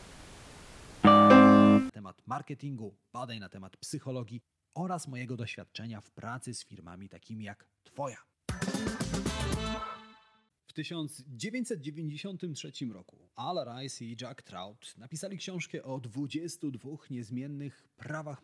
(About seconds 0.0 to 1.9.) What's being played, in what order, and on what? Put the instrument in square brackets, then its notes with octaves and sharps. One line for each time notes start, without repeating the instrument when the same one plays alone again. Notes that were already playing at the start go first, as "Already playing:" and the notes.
[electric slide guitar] G#2 D5
[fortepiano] C4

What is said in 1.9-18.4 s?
temat marketingu, badań na temat psychologii oraz mojego doświadczenia w pracy z firmami takimi jak Twoja. W 1993 roku Al Rice i Jack Trout napisali książkę o 22 niezmiennych prawach